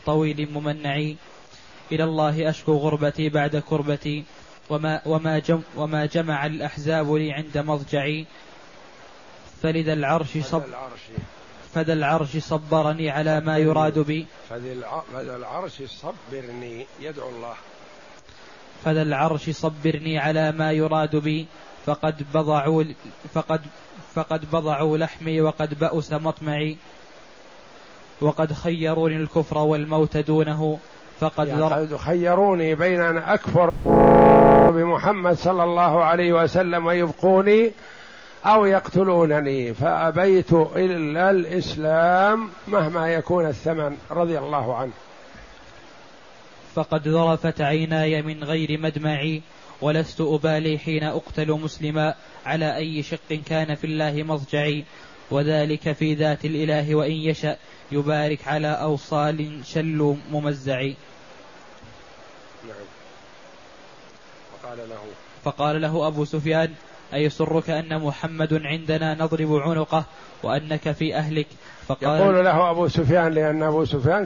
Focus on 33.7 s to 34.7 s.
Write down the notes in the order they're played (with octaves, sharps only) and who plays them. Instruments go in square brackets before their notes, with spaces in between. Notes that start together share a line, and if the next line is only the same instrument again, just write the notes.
[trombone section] C#3 E3 A3